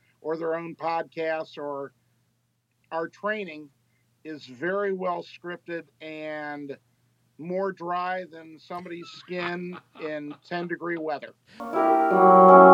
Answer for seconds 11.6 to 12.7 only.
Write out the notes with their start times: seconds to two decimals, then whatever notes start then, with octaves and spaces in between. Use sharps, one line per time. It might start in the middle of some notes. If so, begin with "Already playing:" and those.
Already playing: A#3 D4 C#5
11.73 E4 G4 A#4
12.11 F#3 G3
12.48 C#4 E4